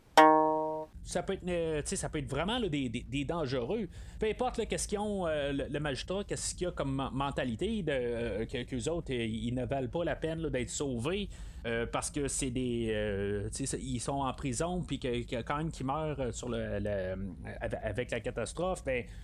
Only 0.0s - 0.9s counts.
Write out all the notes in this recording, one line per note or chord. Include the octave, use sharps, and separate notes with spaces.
D#3